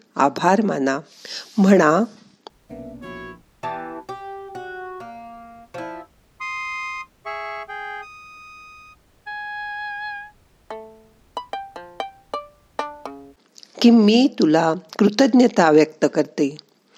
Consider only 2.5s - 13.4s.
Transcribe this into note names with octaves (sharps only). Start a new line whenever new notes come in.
B1 F#2 C3 A#3 B3 D4 E5
A#1 E4 F#4 C#5
E3 B3 G4 A5
G4
F#4
A#3
F3 E4
C6 D#6
G#4 E5 C#6
G#4 G5
D#6
G#5
A3
B5
G5
F3
G5
D5
D4
C#3